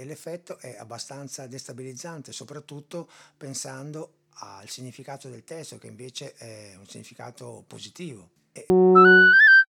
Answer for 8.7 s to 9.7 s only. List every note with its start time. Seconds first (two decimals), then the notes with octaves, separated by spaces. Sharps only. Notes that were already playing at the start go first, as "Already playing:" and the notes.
Already playing: F#3
8.95 E6
9.05 F#6
9.33 G6
9.40 A6
9.47 G6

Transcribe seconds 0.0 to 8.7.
l'effetto è abbastanza destabilizzante, soprattutto pensando al significato del testo che invece è un significato positivo e